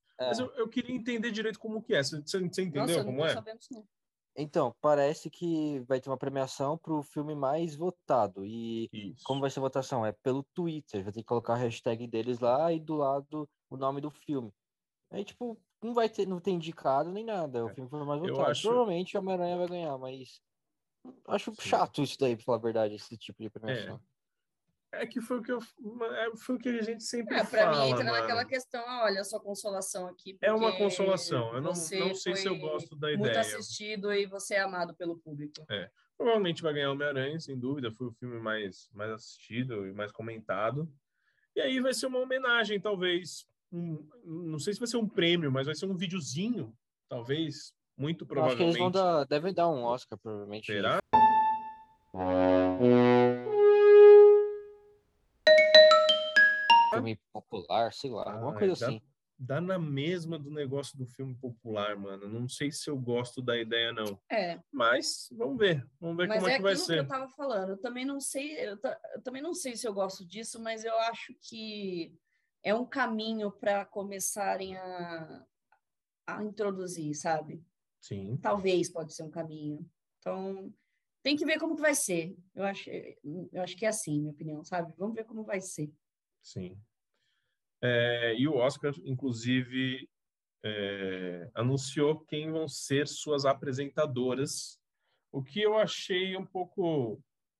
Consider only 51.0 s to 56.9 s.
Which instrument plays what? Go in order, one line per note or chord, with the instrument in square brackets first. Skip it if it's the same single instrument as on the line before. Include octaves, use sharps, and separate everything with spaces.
[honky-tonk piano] A5
[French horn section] F#2
B2
G#4
[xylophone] D#5
C#7
D#5
E6
G7
G#6
A#5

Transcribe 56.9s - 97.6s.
filme popular, sei lá, alguma Ah, coisa dá- assim. Dá na mesma do negócio do filme popular, mano. Não sei se eu gosto da ideia, não. É, Mas vamos ver. Vamos ver mas como é, é que vai aquilo que ser. eu tava falando. Eu também não sei, eu, ta- eu também não sei se eu gosto disso, mas eu acho que é um caminho para começarem a, a introduzir, sabe? Sim. Talvez pode ser um caminho. Então, tem que ver como que vai ser. Eu acho, eu acho que é assim, minha opinião, sabe? Vamos ver como vai ser. Sim. É, e o Oscar, inclusive, é, anunciou quem vão ser suas apresentadoras, o que eu achei um pouco.